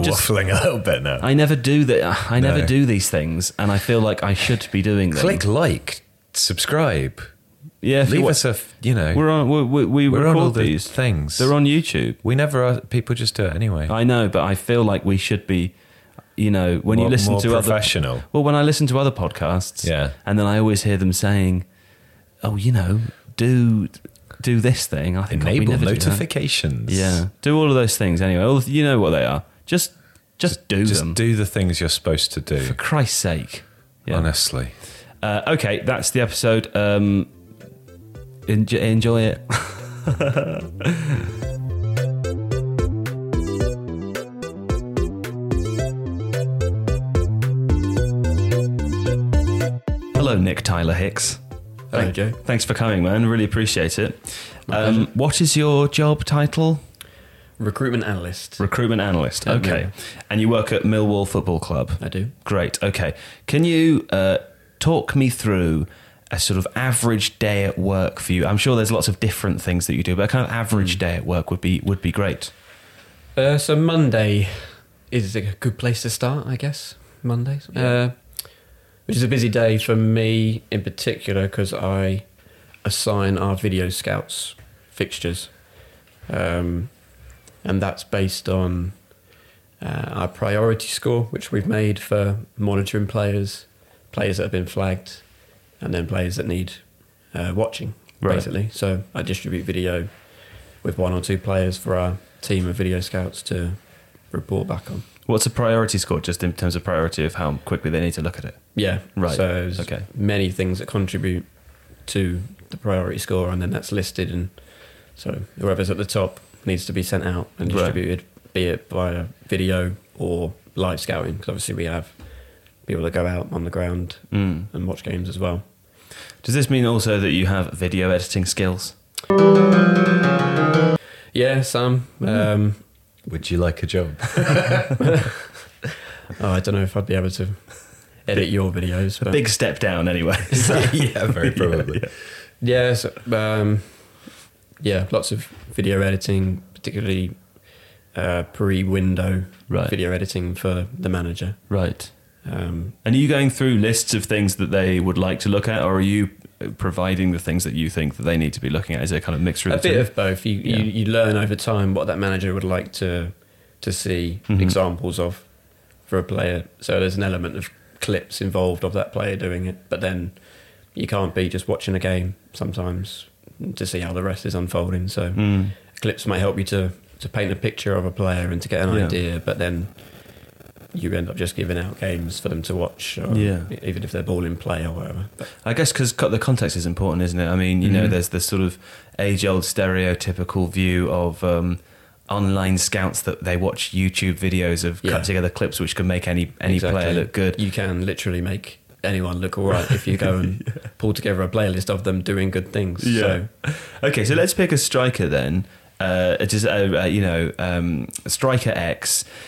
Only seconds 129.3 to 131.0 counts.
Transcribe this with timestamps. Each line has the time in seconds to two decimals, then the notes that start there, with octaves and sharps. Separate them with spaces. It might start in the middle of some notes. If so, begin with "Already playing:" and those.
Already playing: G3
129.38 E3
129.55 F#3
129.72 F3
129.95 F#3
130.06 F3
130.23 C#3
130.39 C#3
130.56 D#3
130.74 E3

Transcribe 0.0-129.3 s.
I'm just- waffling a little bit now? I never do that. I never No. do these things, and I feel like I should be doing them. Click like, subscribe. Yeah, if you Leave us a, you know, We're on. We, we, we We're on all the these things. They're on YouTube. we never, are, people just do it anyway. I know, but I feel like we should be. You know, when you listen more to professional. other well, when I listen to other podcasts, Yeah. and then I always hear them saying, "Oh, you know, do do this thing." I think Enable never do that. notifications. Yeah, do all of those things anyway. All, you know what they are. Just just do Just them do the things you're supposed to do. for Christ's sake. Yeah. Honestly. Uh, okay, that's the episode. Um, enjoy it. Hello, Nick Tyler Hicks. Thank- Joe. Thanks for coming, man. Really appreciate it. Um, what is your job title? Recruitment analyst. Recruitment analyst. At Okay. And you work at Millwall Football Club. I do. Great. Okay. Can you uh, talk me through a sort of average day at work for you? I'm sure there's lots of different things that you do, but a kind of average day at work would be would be great. Uh, so Monday is a good place to start, I guess. Mondays, uh, which is a busy day for me in particular because I assign our video scouts fixtures, um, and that's based on uh, our priority score, which we've made for monitoring players, players that have been flagged, and then players that need uh, watching, Right. basically. So I distribute video with one or two players for our team of video scouts to report back on. What's a priority score, just in terms of priority of how quickly they need to look at it? Yeah, Right. So there's Okay. many things that contribute to the priority score, and then that's listed, and so whoever's at the top needs to be sent out and Right. distributed, be it via video or live scouting, because obviously we have people that go out on the ground Mm. and watch games as well. Does this mean also that you have video editing skills?